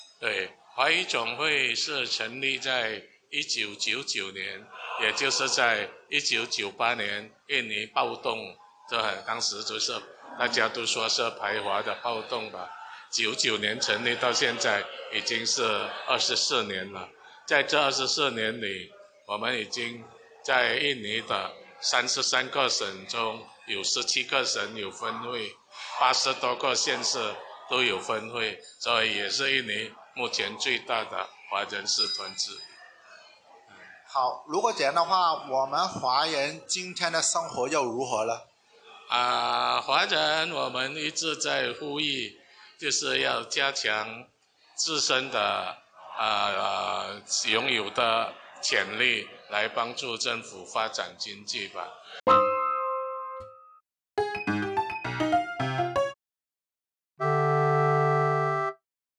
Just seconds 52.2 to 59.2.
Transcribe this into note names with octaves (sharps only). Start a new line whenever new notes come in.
C5 C6 D#6 E6
G#4
D#7
G#2
G4
A5
D#7
B1
D#4
F5
C3
F4
C#5
D3 G4 E5